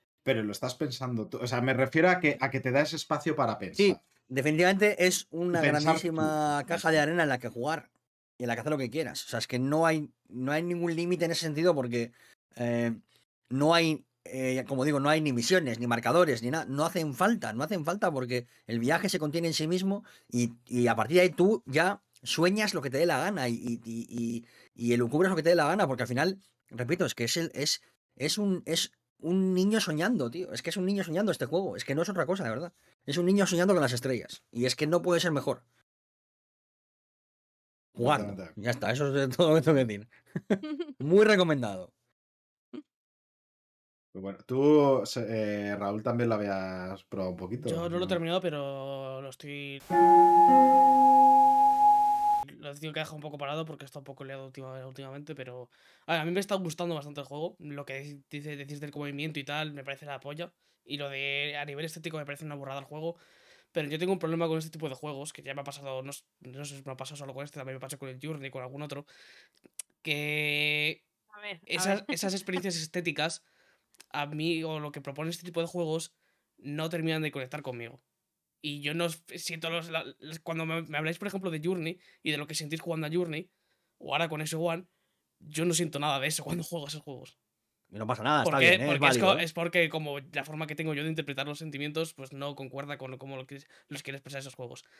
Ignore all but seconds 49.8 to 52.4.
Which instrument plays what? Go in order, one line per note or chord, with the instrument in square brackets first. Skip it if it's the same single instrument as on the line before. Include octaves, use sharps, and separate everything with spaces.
[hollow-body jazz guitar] F#3 F4 [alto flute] G#5
[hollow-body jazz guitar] C4